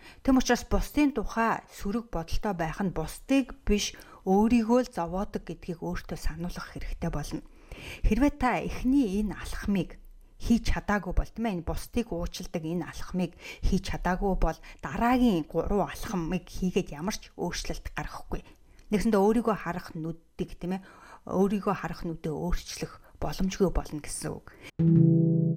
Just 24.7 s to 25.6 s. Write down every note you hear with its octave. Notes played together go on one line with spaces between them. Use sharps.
E3
G3
C#3